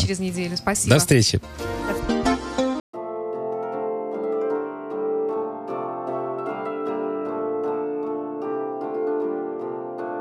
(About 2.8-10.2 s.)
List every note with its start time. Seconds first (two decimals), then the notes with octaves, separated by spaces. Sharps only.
2.93 A#2 F3 A3 E5
3.33 C3 F3 A3
3.52 A4
3.63 A#4
3.72 D3 A3 C5
4.11 A2 G3 A#3 F5
4.23 E5
4.32 D5
4.41 C5
4.50 D3 A3 A#4
4.90 A2 G3 A#3
5.29 A#2 F3 A3
5.68 C3 F3 A3 D5
6.07 C3 F3 A3 E5
6.38 E5
6.46 D3 G3 A#3 F5
6.65 E5
6.85 A#2 G3 A#3
7.25 A#2 F3 A3
7.63 D3 F3 A#3 A4
8.03 A#2 A3
8.42 C3 E3 A#3 G4
8.81 D3 A3 F4
8.94 F4
9.07 D4
9.20 A#2 G3 A#3
9.59 C3 F3 A#3
9.98 A#2 A3 D4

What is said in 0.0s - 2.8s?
через неделю. Спасибо. До встречи.